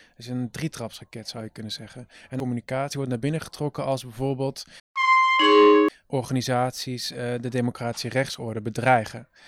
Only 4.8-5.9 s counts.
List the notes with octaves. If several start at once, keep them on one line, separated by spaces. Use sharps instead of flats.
C6
D#4 G#4 C#5 C6